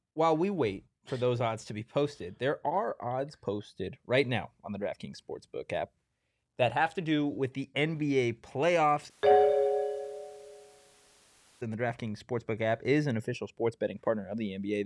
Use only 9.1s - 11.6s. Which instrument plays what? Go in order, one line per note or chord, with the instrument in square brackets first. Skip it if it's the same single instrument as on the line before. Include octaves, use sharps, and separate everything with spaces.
[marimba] G#4 C#5 D5 F#5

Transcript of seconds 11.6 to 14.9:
And the DraftKings Sportsbook app is an official sports betting partner of the NBA.